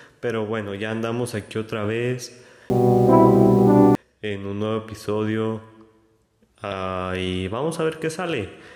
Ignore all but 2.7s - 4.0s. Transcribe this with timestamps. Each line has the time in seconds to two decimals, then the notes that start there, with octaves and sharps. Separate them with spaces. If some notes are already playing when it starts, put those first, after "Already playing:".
Already playing: C2 B2 G3
3.07 C4 E4
3.65 D4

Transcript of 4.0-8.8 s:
en un nuevo episodio. Ah, y vamos a ver qué sale.